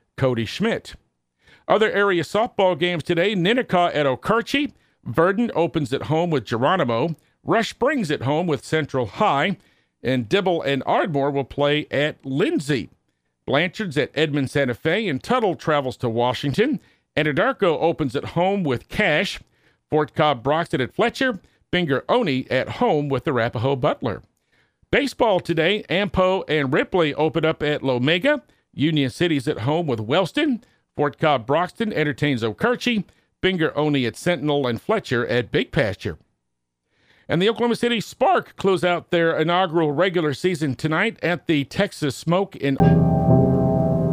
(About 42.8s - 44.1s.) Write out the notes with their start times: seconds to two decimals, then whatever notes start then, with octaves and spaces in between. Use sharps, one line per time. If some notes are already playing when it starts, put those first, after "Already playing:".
Already playing: F#1 E2 C3 G5
43.28 F#1 C3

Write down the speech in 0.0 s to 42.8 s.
Cody Schmidt. Other area softball games today Ninnekah at Okarche. Verden opens at home with Geronimo. Rush Springs at home with Central High. And Dibble and Ardmore will play at Lindsay. Blanchard's at Edmond Santa Fe. And Tuttle travels to Washington. Anadarko opens at home with Cache. Fort Cobb Broxton at Fletcher. Binger Oney at home with Arapaho Butler. Baseball today, Ampo and Ripley open up at Lomega. Union City's at home with Wellston. Fort Cobb Broxton entertains Okarche, Binger Oney at Sentinel, and Fletcher at Big Pasture. And the Oklahoma City Spark close out their inaugural regular season tonight at the Texas Smoke in